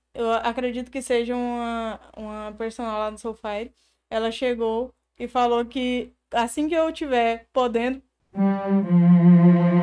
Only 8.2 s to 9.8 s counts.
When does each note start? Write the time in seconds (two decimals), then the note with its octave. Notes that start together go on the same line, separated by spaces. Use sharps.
8.36 G3
8.86 F3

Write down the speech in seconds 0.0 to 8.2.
Eu acredito que seja uma, uma personal lá do Soulfire. Ela chegou e falou que assim que eu tiver podendo